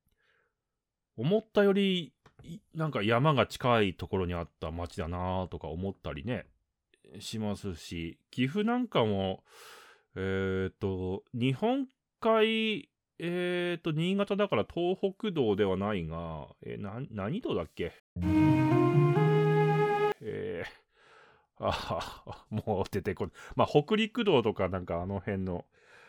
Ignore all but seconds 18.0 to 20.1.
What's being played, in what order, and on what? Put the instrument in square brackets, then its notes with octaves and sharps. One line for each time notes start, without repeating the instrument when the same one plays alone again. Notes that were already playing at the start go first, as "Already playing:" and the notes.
[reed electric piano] F2
[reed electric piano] G2 [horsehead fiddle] D#4
[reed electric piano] D3
C3
[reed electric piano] C3 [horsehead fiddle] F4
[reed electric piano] D3
[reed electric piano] D#3 [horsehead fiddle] G#4